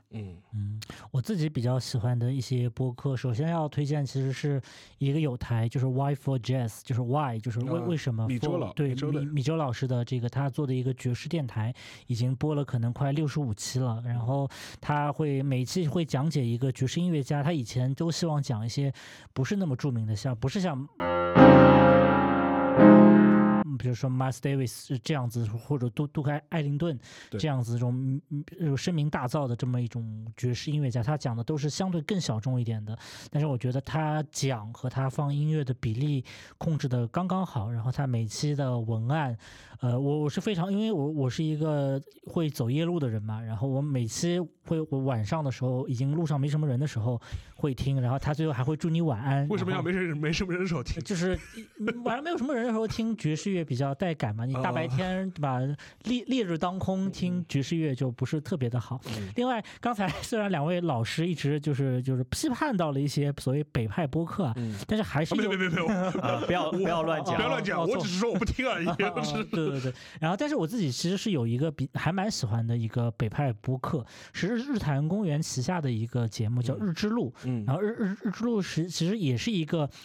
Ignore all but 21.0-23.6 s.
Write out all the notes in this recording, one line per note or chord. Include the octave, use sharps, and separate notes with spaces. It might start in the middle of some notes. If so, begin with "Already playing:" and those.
Already playing: F2
F2 C#3 G3 C4 D#4
C3 F3 G#3 D#4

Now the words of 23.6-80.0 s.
比如说 Miles Davis 这样子，或者杜杜开艾灵顿 这样子这种声名大噪的这么一种爵士音乐家，他讲的都。都是相对更小众一点的，但是我觉得他讲和他放音乐的比例控制的刚刚好，然后他每期的文案，呃，我我是非常，因为我我是一个会走夜路的人嘛，然后我每期会我晚上的时候，已经路上没什么人的时候会听，然后他最后还会祝你晚安。为什么要没人没什么人的时候听？就是晚上没有什么人的时候听爵士乐比较带感嘛， 你大白天对吧？烈烈日当空听爵士乐就不是特别的好。另外，刚才虽然两位老师一直。其实就是就是批判到了一些所谓北派播客，啊，但是还是没有没有没有不要不要乱讲，不要乱讲，我只是说我不听而已。对对对，然后但是我自己其实是有一个比还蛮喜欢的一个北派播客，是日坛公园旗下的一个节目叫日之路，嗯，然后日日日之路是其实也是一个